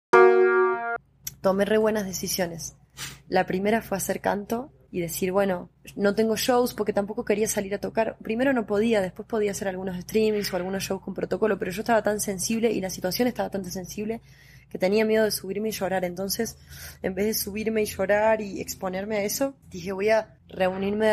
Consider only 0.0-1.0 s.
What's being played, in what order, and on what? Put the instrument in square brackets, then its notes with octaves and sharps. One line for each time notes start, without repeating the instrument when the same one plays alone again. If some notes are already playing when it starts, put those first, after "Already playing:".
[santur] A#3 [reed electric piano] F#4